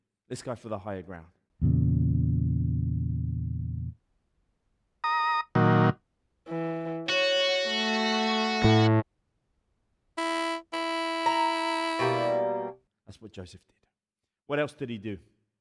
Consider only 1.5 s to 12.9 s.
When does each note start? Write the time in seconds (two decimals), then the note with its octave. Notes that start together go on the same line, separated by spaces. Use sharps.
1.62 E2 A#2 C#3
5.04 A#5 D#6
5.55 A#2 D#3 F#3
6.48 E3
7.09 F#4 C#5
7.69 A3
8.64 A2
10.18 E4
10.73 E4
11.26 A#5
11.99 B2 G3 A#3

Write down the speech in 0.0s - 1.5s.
Let's go for the higher ground.